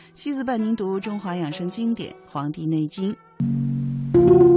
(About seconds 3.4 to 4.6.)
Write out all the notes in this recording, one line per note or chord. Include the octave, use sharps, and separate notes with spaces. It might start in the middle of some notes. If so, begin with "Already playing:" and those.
Already playing: C#3 F#3 A#3
C#3 F3 A#3 F4
F#4
F4